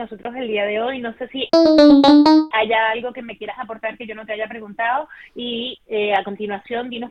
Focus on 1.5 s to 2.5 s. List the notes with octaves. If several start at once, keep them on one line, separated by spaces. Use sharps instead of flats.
E4
D#4
D4
C#4
C#4
D4
D#4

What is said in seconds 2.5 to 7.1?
haya algo que me quieras aportar que yo no te haya preguntado. Y eh, a continuación, dinos